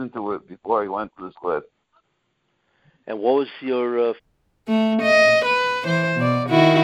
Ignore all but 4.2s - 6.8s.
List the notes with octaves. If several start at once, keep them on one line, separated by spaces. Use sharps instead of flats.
A3
D#5
B4
E3 C5
B2 D5
D#3 E4 F#4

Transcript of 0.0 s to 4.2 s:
into it before I went to this class. And what was your uh,